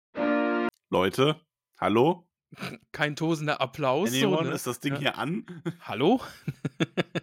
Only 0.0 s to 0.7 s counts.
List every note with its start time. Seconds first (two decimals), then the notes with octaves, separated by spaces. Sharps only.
0.16 F3 A#3 D4 F4 A#4